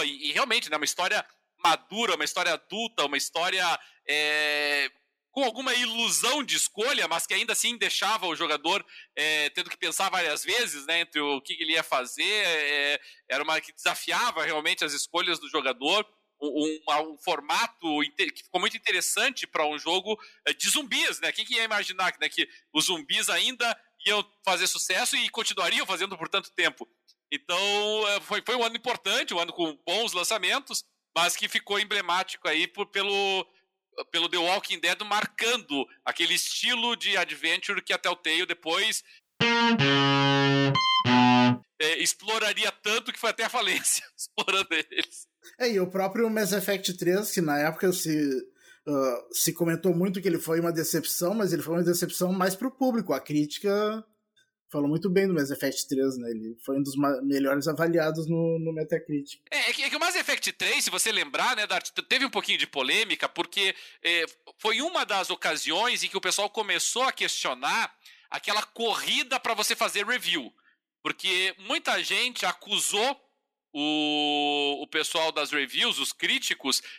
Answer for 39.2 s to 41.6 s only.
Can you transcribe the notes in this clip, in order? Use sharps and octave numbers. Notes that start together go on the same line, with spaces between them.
A#3
C#3
C6
B2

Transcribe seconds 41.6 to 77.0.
é, exploraria tanto que foi até a falência explorando eles. É, e o próprio Mass Effect 3, que na época se Uh, se comentou muito que ele foi uma decepção, mas ele foi uma decepção mais pro público. A crítica falou muito bem do Mass Effect 3, né? Ele foi um dos melhores avaliados no, no Metacritic. É, é que, é que, o Mass Effect 3, se você lembrar, né, Dart, teve um pouquinho de polêmica, porque é, foi uma das ocasiões em que o pessoal começou a questionar aquela corrida para você fazer review. Porque muita gente acusou o, o pessoal das reviews, os críticos,